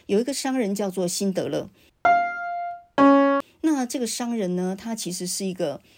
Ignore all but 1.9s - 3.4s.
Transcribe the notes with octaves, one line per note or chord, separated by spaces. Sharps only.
F5
C#4